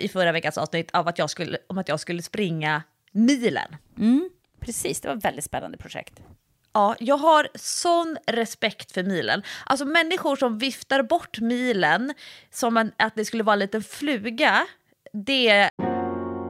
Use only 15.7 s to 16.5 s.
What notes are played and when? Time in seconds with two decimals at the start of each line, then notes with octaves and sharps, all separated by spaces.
15.79 F#2 F3 F#3 A#3 C4 F#4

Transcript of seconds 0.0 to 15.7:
i förra veckans avsnitt av att jag skulle, om att jag skulle springa milen. Mm, precis, det var ett väldigt spännande projekt. Ja, jag har sån respekt för milen. Alltså människor som viftar bort milen som en, att det skulle vara en liten fluga, det,